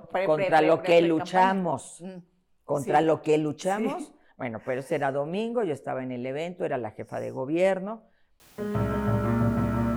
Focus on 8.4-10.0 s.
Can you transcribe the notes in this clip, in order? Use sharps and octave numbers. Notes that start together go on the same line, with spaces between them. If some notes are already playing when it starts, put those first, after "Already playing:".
G#3
C2
G#3
C2
A#2
C2
C2
A#2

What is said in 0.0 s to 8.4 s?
contra lo que luchamos, contra lo que luchamos. Bueno, pero ese era domingo, yo estaba en el evento, era la jefa de gobierno,